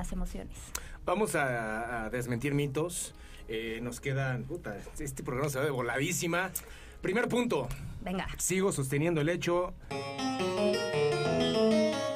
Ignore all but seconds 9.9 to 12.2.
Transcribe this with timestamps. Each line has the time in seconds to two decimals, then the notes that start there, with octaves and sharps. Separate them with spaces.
9.91 C#3
10.19 C4
10.40 F#3
10.57 G#3
10.74 A#4
10.93 D3
11.12 F4
11.25 E2
11.40 B3
11.54 A3
11.71 D#4
11.93 C#4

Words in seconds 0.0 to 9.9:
las emociones. Vamos a, a desmentir mitos. Eh, nos quedan. Puta, este programa se va de voladísima. Primer punto. Venga. Sigo sosteniendo el hecho.